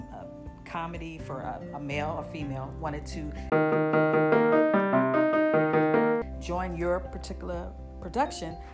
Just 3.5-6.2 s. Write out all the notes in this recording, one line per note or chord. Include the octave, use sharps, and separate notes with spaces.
D#3
D#3
D#3
D#3
A#3
D#4
G3
C3
D#4
D#4
D#3
D#3
A#3